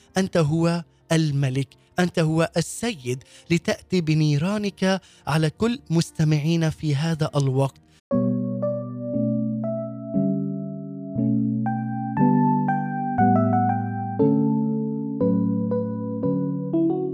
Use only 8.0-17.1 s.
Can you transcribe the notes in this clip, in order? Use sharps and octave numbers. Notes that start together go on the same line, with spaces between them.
B2 G3 B3 C#5
D5
B2 A3 C#4
E5
D3 G3 C#4
B2 A3 C#4
G5
D3 G3 B3 A5
G5
A2 G3 B3 F#5
E5
F#5
G5
D3 A3 C#4 A4
A2 F#3 A3 C#4 B4
B4
D3 F#3 C#4 B4
E4
F#4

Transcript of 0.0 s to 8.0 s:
أنت هو الملك. أنت هو السيد. لتأتي بنيرانك على كل مستمعين في هذا الوقت.